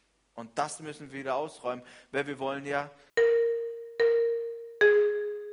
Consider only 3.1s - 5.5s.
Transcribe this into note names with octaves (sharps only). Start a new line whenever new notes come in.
A#4
A#4
G#4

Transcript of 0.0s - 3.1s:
Und das müssen wir wieder ausräumen, weil wir wollen ja